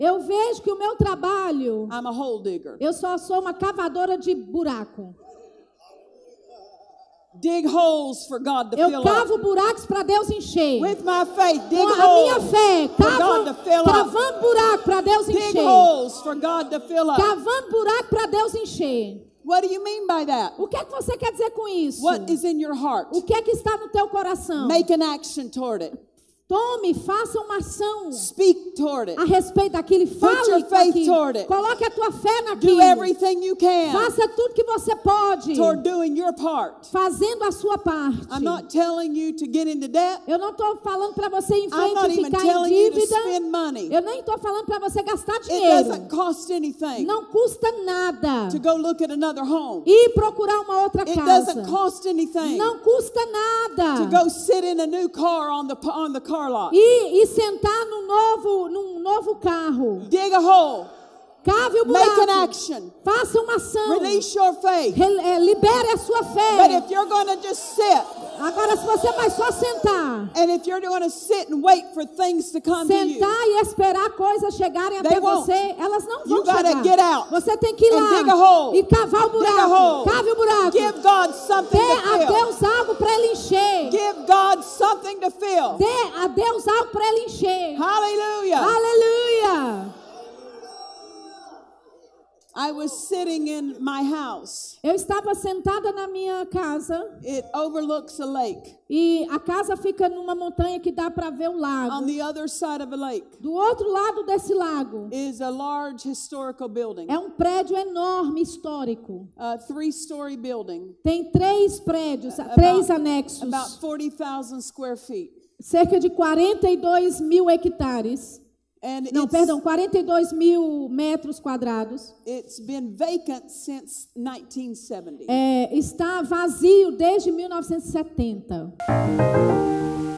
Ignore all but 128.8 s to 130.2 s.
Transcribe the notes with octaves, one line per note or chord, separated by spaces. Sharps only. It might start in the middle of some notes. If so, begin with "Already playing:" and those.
Already playing: F5
A#1
G#2 D#3
C2 C5 D#5
A#2 F3 G#4 C5
D#2 G4 A#4
D#3
D#2
D#3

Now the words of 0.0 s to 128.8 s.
Eu vejo que o meu trabalho, I'm a hole digger. eu só sou uma cavadora de buraco. Dig holes for God to Eu fill up. cavo buracos para Deus encher. With my faith, dig Com a minha fé, for God to cavo, fill up. cavando buraco para Deus Dig encher. holes for God to fill up. Cavando buraco para Deus encher. What do you mean by that? O que é que você quer dizer com isso? What is in your heart? O que é que está no teu coração? Make an action toward it. Tome, faça uma ação Speak toward it. a respeito daquilo. Fale your com faith toward it. Coloque a tua fé Do naquilo. everything you can Faça tudo que você pode, toward doing your part. fazendo a sua parte. I'm not telling you to get into debt. Eu não estou falando para você em I'm not frente e even ficar em telling you to dívida. spend money. Eu nem estou falando para você gastar It dinheiro. doesn't cost anything Não custa nada. to go look at another home. E procurar uma outra It casa. doesn't cost anything Não custa to nada. go sit in a new car on the on the car lot. E, e sentar num novo, num novo carro. Dig a hole. Cave o Make an buraco. action. Faça uma ação. Release your faith. É, libere a sua But fé. if you're going to just sit Agora, se você vai só sentar, and if you're going to sit and wait for things to come to you, sentar e esperar coisas chegarem até won't. você, elas não vão You gotta chegar. get out Você tem que ir lá dig a hole. e cavar o dig a buraco. hole. Cave o buraco. Give God something Dê to a fill. Deus algo para ele encher. Give God something to fill. Dê a Deus algo para ele encher. Hallelujah. Aleluia! I was sitting in my house. Eu estava sentada na minha casa It overlooks a lake. e a casa fica numa montanha que dá para ver o On lago. the other side of a lake Do outro lado desse lago is a large historical building, é um prédio enorme histórico. a three-story building, Tem três prédios, três anexos, about 40,000 square feet. cerca de 42 mil hectares. And Não, perdão, 42 mil metros quadrados. it's been vacant since 1970. É, está vazio desde 1970.